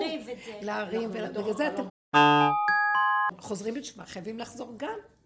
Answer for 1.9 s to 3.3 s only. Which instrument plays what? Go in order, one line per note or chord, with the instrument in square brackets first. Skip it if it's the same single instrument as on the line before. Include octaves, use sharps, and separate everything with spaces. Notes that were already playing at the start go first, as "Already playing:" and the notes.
[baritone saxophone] D3 [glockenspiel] D#6
[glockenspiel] G#5
G#6
C6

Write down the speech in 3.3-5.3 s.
חוזרים בתשובה, חייבים לחזור גם.